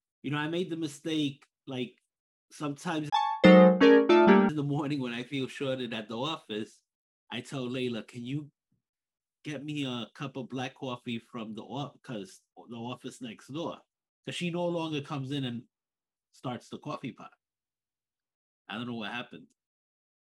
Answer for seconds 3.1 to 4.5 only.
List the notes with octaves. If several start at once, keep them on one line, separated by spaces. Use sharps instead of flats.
G#5 A5 C#6
F#3 G#3 D#4 A4 A#4 C5
A3 C#4 G#4 A#4 D5
A3 D#4 F4 D5 E5 A5
G3 A3 A#3 D4 G4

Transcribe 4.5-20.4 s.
in the morning when I feel shorted at the office, I tell Layla, can you get me a cup of black coffee from the office the office next door? Because she no longer comes in and starts the coffee pot. I don't know what happened.